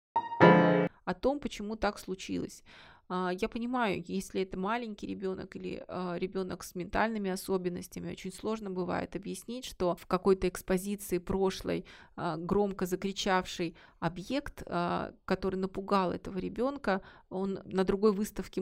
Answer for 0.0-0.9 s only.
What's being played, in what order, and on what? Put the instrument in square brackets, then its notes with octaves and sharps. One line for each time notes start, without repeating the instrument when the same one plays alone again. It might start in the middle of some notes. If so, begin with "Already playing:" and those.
[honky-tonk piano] A#5
[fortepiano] D3 F3 B5 [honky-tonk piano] E3 G#3